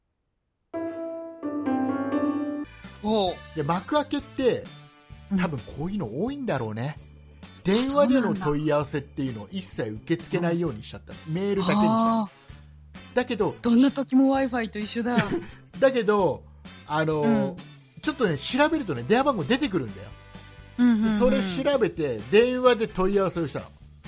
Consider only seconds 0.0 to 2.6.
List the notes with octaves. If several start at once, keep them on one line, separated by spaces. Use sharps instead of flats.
E4
D4
C4
C#4
D4